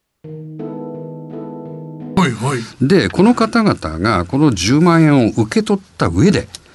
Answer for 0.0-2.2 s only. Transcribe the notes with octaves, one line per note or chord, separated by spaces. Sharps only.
D#3
G#3 B3 E4 A4
D#3
G#3 B3 E4 A4
D#3
G#3 B3